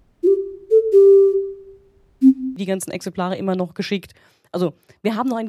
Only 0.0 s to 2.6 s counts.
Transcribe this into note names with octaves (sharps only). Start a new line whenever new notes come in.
F4
G4
A4
G4
C4